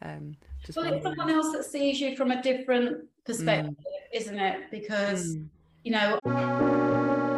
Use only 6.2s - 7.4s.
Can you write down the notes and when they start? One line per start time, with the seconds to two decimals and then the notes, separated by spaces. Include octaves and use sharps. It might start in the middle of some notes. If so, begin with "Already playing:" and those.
6.25 B2 C#4
6.59 A#3 D4 F#4
6.92 B2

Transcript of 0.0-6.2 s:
um, just well, it's someone else that sees you from a different perspective, mm. isn't it? Because mm. you know